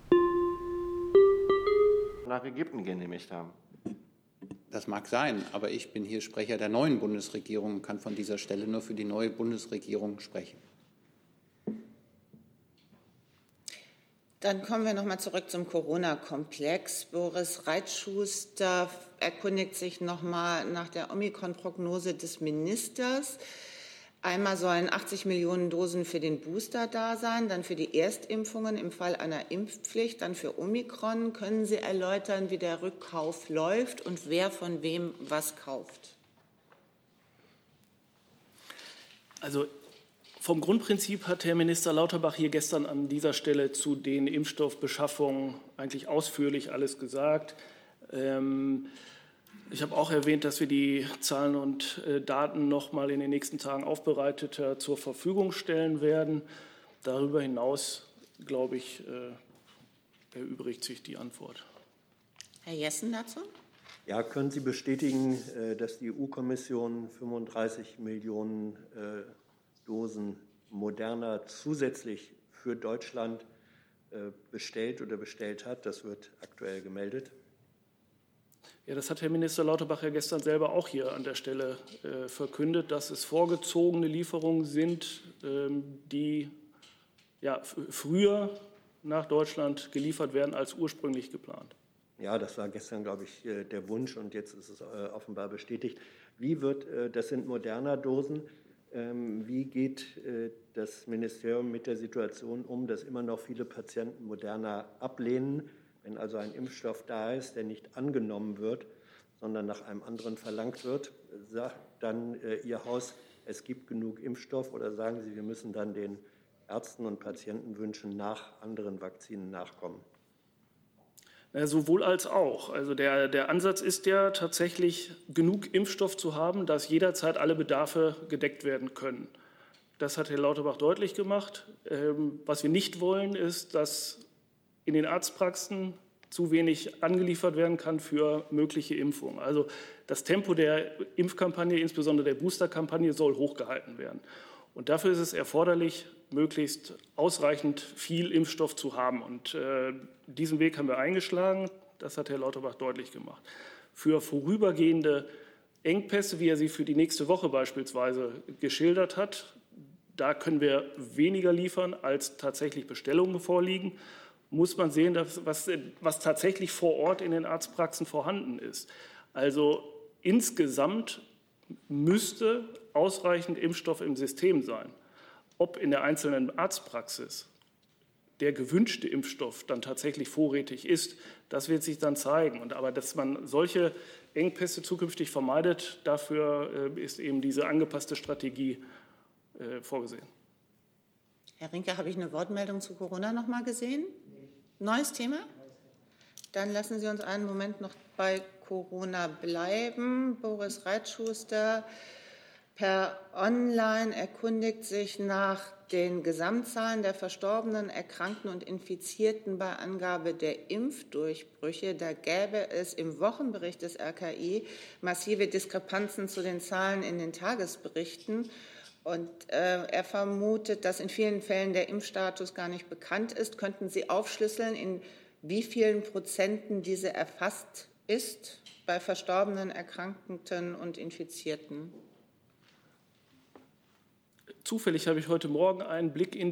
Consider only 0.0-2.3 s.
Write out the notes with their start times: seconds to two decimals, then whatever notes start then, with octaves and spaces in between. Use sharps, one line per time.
0.12 F4
1.15 G4
1.50 G4
1.67 G#4